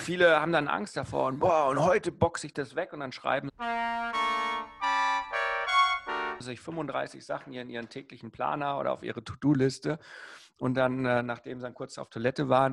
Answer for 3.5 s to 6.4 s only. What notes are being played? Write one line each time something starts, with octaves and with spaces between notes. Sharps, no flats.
A#3
A3 A#3 D4 A#5 C#6
C#4 G5 A5 B5 D6
A#4 C#5 D5 E5 G5
F5 F#5 C#6
A3 D4 F#4 G4 A#4